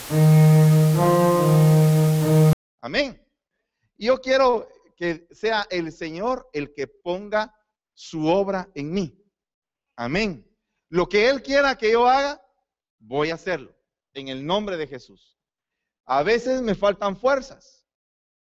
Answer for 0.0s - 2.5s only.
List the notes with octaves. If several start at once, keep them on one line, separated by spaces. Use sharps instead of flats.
D#3
F3
D#3
D#3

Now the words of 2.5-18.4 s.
Amén. Yo quiero que sea el Señor el que ponga su obra en mí. Amén. Lo que Él quiera que yo haga, voy a hacerlo. En el nombre de Jesús. A veces me faltan fuerzas.